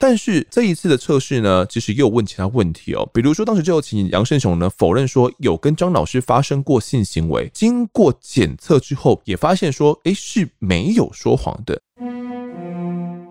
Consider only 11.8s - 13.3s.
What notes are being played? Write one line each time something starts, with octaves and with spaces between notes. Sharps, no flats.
B3
F3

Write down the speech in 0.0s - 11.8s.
但是这一次的测试呢，其实又问其他问题哦，比如说当时就有请杨胜雄呢否认说有跟张老师发生过性行为，经过检测之后也发现说，诶，是没有说谎的。